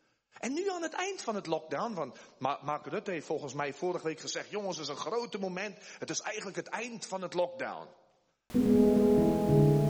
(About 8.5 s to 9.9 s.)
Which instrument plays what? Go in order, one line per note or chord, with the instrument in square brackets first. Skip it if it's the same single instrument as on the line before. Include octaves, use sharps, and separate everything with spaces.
[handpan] G#3 [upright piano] B3
[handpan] G#3
A3
[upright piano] G#4
[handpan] G#3
[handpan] E3 [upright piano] E4
[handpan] D3 [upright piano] G#3